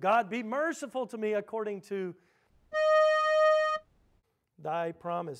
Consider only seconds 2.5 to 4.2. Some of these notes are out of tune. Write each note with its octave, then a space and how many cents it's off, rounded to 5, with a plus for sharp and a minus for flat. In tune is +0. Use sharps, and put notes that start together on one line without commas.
D#5 -5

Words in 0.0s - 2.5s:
God, be merciful to me according to